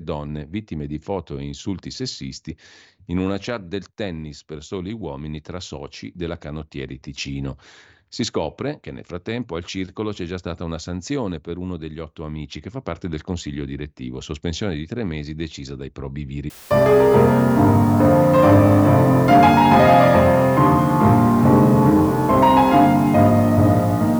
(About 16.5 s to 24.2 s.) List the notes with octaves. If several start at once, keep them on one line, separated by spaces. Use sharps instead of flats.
C2 C3 G3 D5
G#4
A#4
F2 C3 G3 A#3 A#4
G#1 G2 D3 G3 A#3
F2 D3 F3 C4
C5
G#1 G2 D3 G#3 C4 D5
F1 F2 C3 F3 C4
G2 D3 G3 A#3 F5
G#5
A#5
F2 C3 F3 G#5
D#5
F5
D5
F2 C3 G3 C4
D#2 D3 F3 C6
A#1 A#2 G3 A#3
F1 D#2 D3 G#3 C4
F1 D#2 D#3
C2 C3 G3 C4 C6
A#5
G#5
G2 D3 G3 A#3 F5
G#1 G2 F3 A#3 D#5
A#1 G#2 F3
D#3 A#3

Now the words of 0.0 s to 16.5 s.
donne vittime di foto e insulti sessisti in una chat del tennis per soli uomini tra soci della canottieri Ticino. Si scopre che nel frattempo al circolo c'è già stata una sanzione per uno degli otto amici che fa parte del consiglio direttivo, sospensione di tre mesi decisa dai probiviri